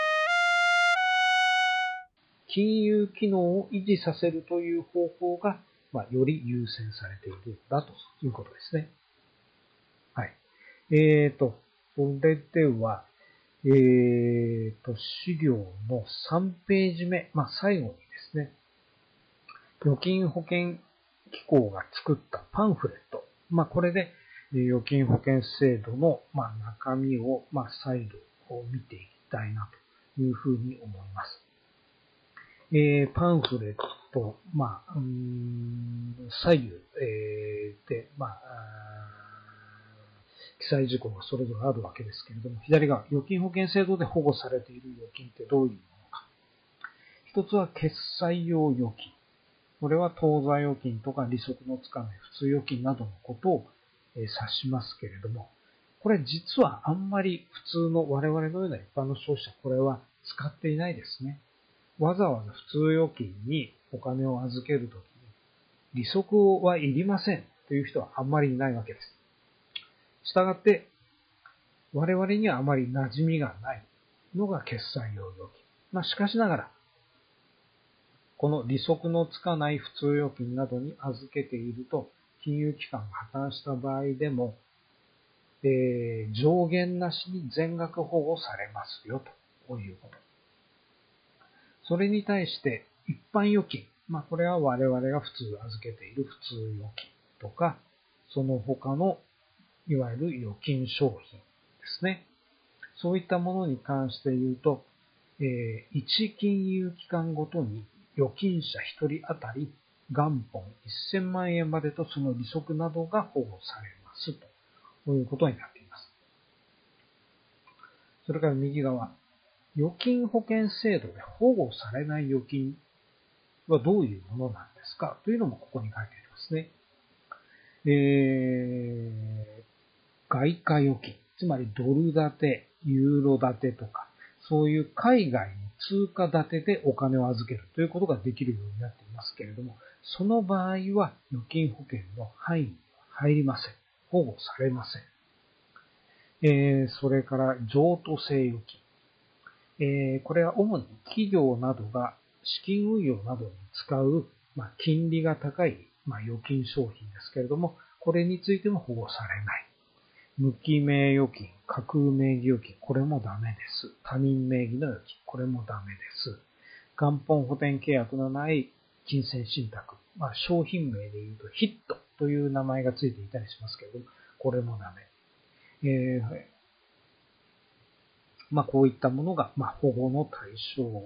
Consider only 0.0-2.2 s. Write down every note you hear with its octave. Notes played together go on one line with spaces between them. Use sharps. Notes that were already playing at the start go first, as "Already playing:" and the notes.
Already playing: D#5
F5
F#5